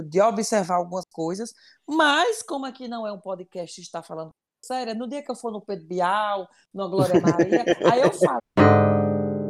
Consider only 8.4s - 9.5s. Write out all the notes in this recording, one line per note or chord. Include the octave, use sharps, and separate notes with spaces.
G#2 D3 G4 D#5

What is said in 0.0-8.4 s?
de observar algumas coisas. Mas como aqui não é um podcast está falando sério, no dia que eu for no Pedro Bial, no Glória Maria, aí eu falo